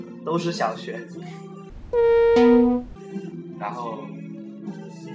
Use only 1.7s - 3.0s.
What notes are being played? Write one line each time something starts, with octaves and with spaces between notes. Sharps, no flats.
A#4
B3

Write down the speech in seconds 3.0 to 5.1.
然后，啊，